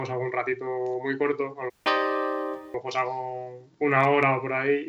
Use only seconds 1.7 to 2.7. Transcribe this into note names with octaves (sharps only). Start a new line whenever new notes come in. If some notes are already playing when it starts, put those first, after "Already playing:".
D#4 G4 C5 D5 D#5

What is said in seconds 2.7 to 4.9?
mejor salgo una hora o por ahí